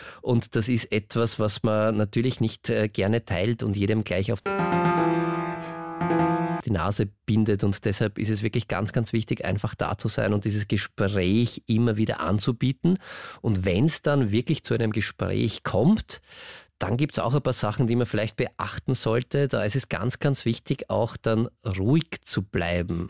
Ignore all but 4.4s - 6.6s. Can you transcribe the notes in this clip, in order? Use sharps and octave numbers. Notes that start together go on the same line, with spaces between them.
G3
F3
F3
F3
E3
F3
E3
F3